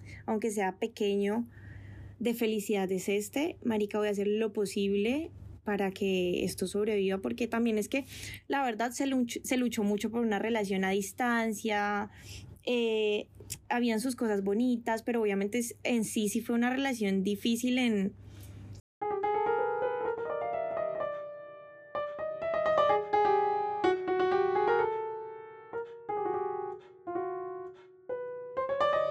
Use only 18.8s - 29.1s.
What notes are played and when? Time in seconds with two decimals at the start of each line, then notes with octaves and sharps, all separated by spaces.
19.01 G#4
19.11 G4
19.23 G#4
19.34 A4
19.46 A#4
19.58 B4
19.82 B4
20.01 A4
20.05 A#4
20.18 A#4
20.25 D#5
20.30 D5
20.41 F5
20.53 E5
20.71 E5
20.77 D#5
20.95 D#5
21.00 D5
21.95 D5
22.19 D#5
22.42 E5
22.54 D#5
22.66 D#5
22.78 D5
22.89 G#4
23.13 G#4
23.25 G4
23.84 F#4
24.08 F#4
24.20 F#4
24.31 G4
24.55 G#4
24.68 A#4
24.79 A4
25.73 A#4
26.09 G#4
26.17 G4
26.25 F#4
26.34 G4
27.07 F4
27.15 F#4
28.09 B4
28.57 C5
28.69 C#5
28.81 D5
28.93 D#5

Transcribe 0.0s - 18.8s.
aunque sea pequeño, de felicidad es este, Marica, voy a hacer lo posible para que esto sobreviva, porque también es que la verdad se, se luchó mucho por una relación a distancia, eh, habían sus cosas bonitas, pero obviamente en sí sí fue una relación difícil en,